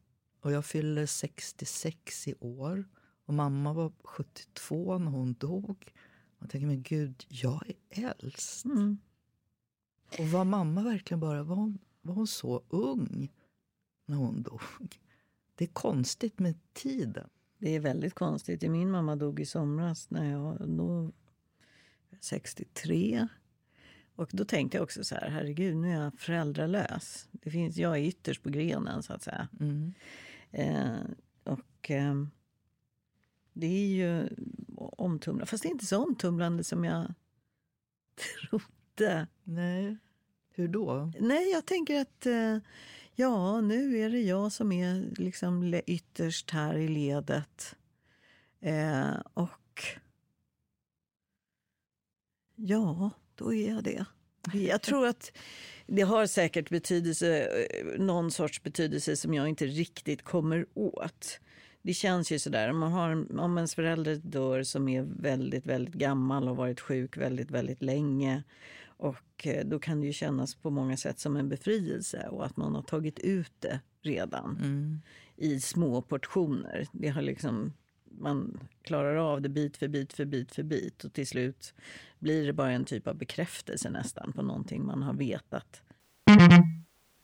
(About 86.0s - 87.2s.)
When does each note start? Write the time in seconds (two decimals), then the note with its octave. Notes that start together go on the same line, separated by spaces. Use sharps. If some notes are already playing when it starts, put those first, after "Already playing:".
86.28 G#3
86.39 F3
86.50 F3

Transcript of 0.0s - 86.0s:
Och jag fyller 66 i år. Och mamma var 72 när hon dog. Man tänker, men gud, jag är äldst. Och var mamma verkligen bara, var hon, var hon så ung när hon dog? Det är konstigt med tiden. Det är väldigt konstigt. Min mamma dog i somras när jag då 63. Och då tänkte jag också så här, herregud, nu är jag föräldralös. Det finns, jag är ytterst på grenen, så att säga. Eh, och eh, det är ju omtumlande. Fast det är inte så omtumlande som jag trodde. Nej. Hur då? Nej, jag tänker att eh, ja, nu är det jag som är liksom ytterst här i ledet. Eh, och ja, då är jag det. Jag tror att det har säkert betydelse, eh, någon sorts betydelse som jag inte riktigt kommer åt. Det känns ju sådär, om, man har, om ens förälder dör som är väldigt, väldigt gammal och varit sjuk väldigt, väldigt länge. Och eh, då kan det ju kännas på många sätt som en befrielse och att man har tagit ut det redan i små portioner. Det har liksom, man klarar av det bit för bit för bit för bit och till slut blir det bara en typ av bekräftelse nästan på någonting man har vetat